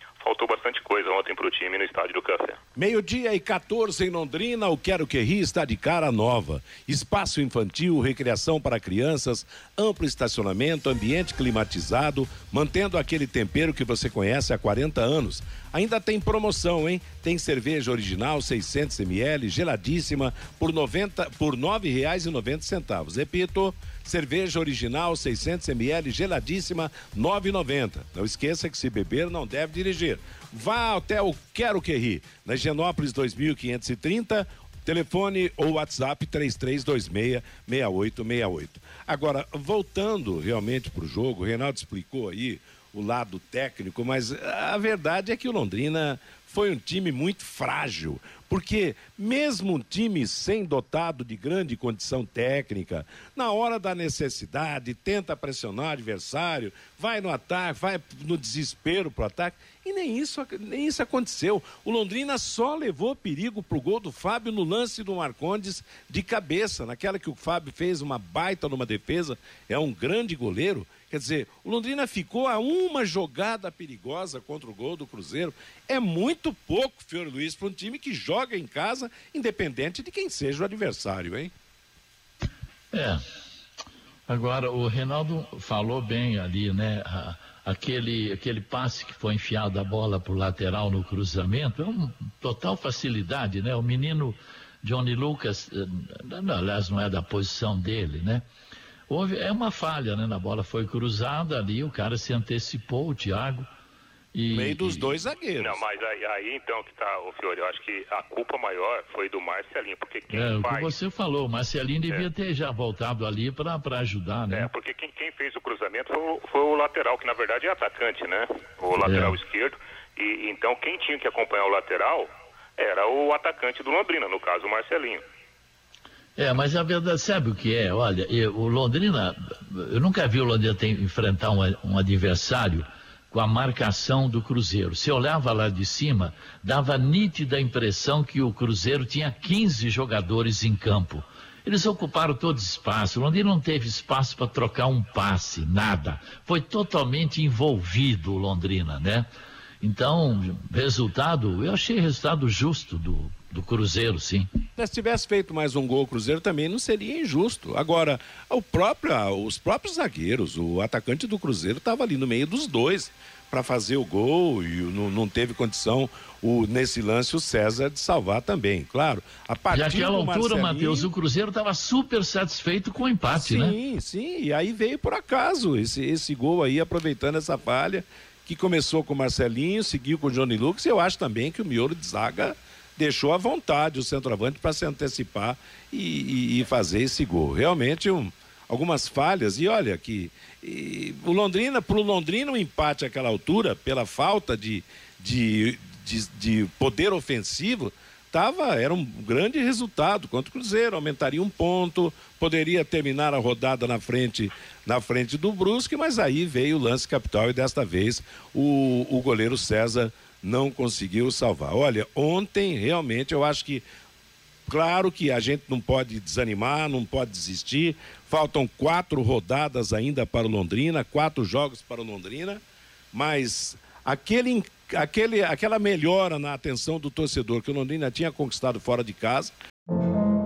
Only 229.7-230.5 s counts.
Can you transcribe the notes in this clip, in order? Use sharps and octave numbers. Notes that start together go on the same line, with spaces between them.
F#1 F2 C3 E3 F3 A3
G#3